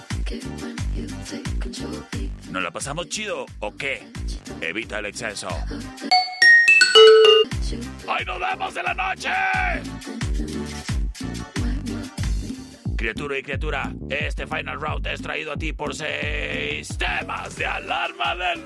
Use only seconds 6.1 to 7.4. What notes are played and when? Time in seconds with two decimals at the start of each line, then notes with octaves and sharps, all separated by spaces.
6.11 F#5
6.42 A#6
6.68 E7
6.81 F#6
6.95 A4
7.07 F#6
7.25 G#4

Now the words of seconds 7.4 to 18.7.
¡Ahí nos vemos de la noche! Criatura y criatura, este final round es traído a ti por Sistemas de Alarma del